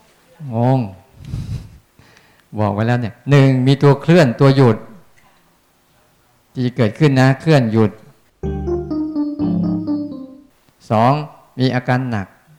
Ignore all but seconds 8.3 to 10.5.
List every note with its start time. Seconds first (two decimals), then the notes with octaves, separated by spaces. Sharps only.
8.43 D2 D3 G3 G4
8.67 F4
8.91 D#4
9.16 D4
9.39 G#2 F3 G#3 D4
9.63 D#4
9.87 D4
10.12 C4